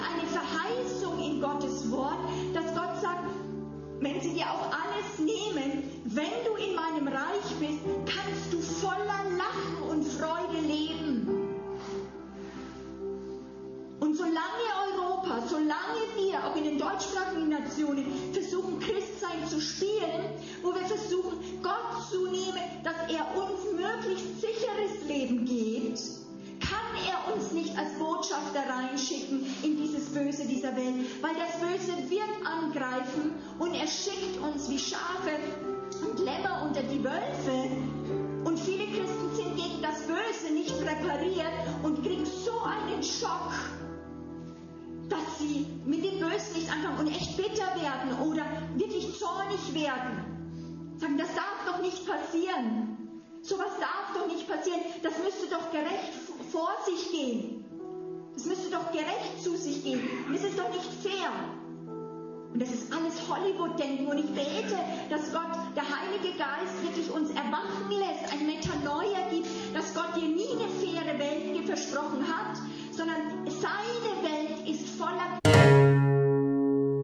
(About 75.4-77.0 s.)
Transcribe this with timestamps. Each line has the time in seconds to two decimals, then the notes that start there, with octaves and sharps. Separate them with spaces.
75.45 D#3
75.53 C#3